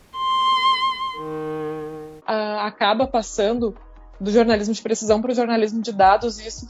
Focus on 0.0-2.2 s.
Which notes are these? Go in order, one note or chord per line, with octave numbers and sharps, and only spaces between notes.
C6
D#3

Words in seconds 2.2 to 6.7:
acaba passando do jornalismo de precisão para o jornalismo de dados, e isso